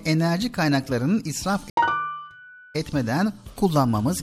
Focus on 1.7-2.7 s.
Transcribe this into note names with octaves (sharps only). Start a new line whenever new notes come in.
A#5
F#6
D6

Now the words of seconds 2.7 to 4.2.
etmeden kullanmamız